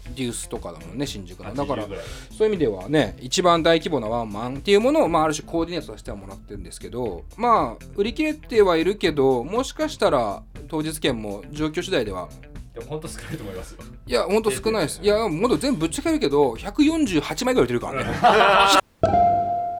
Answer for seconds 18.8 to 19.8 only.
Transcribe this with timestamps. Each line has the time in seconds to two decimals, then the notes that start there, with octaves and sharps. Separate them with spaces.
19.03 E5
19.08 G5
19.14 F5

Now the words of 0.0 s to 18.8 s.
デュースとかだもんね新宿の。だから80ぐらい。そういう意味ではね一番大規模なワンマンっていうものを、まあ、ある種コーディネートさせてはもらってるんですけどまあ売り切れてはいるけどもしかしたら当日券も状況次第ではでも本当少ないと思いますよ。いやほんと少ないです。いやもっと全部ぶっちゃけるけど148枚ぐらい売れてるからね。